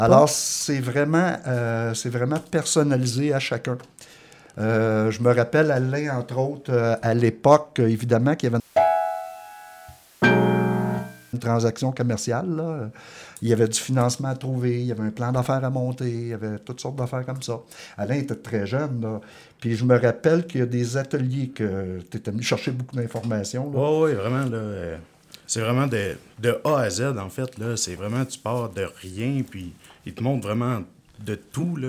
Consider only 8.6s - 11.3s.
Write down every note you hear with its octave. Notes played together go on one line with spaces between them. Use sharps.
E5 F#5 G#5
B1 F#3 G#3 G6 D7